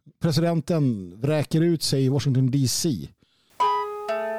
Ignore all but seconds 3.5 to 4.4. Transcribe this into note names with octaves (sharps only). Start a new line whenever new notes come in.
G#4 B5
A3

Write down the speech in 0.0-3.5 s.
presidenten vräker ut sig i Washington DC